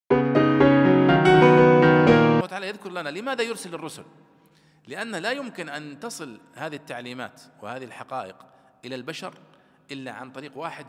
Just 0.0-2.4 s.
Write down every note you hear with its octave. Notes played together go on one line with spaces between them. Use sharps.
C#3 B3 B4
C#3 D#4 D#5
C#3 C#4 C#5
F#3
D#3 F4 F5
F#4 F#5
D#3
B3 B4
B3
D#3
A#2 A#3 A#4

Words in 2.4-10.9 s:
وتعالى يذكر لنا لماذا يرسل الرسل. لأن لا يمكن أن تصل هذه التعليمات وهذه الحقائق إلى البشر إلا عن طريق واحد